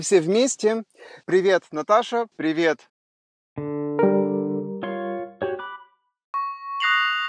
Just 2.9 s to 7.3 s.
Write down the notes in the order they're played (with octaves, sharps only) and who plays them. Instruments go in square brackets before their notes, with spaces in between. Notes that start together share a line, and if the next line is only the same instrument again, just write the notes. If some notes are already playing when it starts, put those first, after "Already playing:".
[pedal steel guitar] D3
[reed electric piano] G3 A#4
[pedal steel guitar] F4 C#5 C6
F#4 G4 C#5
B5 D6 F#6
[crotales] C#6
D#6 F#6 A#6 C7 F7 F#7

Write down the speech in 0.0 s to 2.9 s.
все вместе. Привет, Наташа, привет,